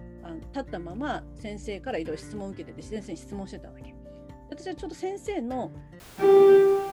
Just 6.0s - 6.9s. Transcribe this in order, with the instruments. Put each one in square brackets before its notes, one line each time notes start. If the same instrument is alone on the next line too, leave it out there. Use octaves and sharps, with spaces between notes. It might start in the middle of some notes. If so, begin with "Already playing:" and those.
[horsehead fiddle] G4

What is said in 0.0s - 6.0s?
あの立ったまま先生からいろいろ質問を受けてて先生に質問してたわけ。私はちょっと先生の、